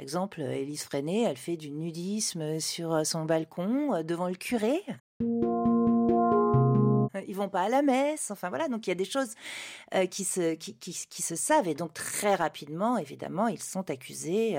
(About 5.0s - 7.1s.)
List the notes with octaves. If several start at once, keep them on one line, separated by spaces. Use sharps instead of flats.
A#3
F4
A#3
A#3
F4
G#4
C3
G#3